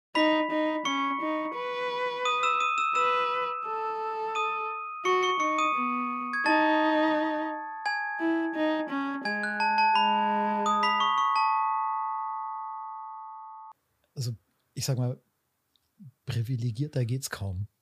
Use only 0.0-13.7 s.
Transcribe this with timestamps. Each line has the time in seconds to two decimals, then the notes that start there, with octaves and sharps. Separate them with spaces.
0.15 D#4 B5 B6
0.51 D#4
0.85 C#4 C#6 C#7
1.21 D#4
1.55 B4
2.25 D#6 D#7
2.43 E6 E7
2.60 D#6 D#7
2.78 E6 E7
2.95 B4 E6 E7
3.66 A4
4.35 D#6 D#7
5.05 F#4 C#6 C#7
5.23 C#6 C#7
5.40 D#4 C#6 C#7
5.58 D#6 D#7
5.75 B3
6.33 G#6
6.45 D#4 A5 A6
7.86 G#5 G#6
8.20 E4
8.55 D#4
8.90 C#4
9.25 G#3 G#5 G#6
9.43 F#6
9.60 A5
9.78 A5
9.95 G#3 B5
10.66 D#6
10.83 B5 B6
11.00 C#6
11.18 C#6
11.36 A5